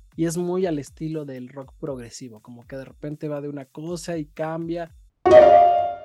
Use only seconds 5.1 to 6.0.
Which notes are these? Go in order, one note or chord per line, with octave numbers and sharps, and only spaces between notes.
F#4
D#5
D5
F5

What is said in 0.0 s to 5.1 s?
Y es muy al estilo del rock progresivo, como que de repente va de una cosa y cambia.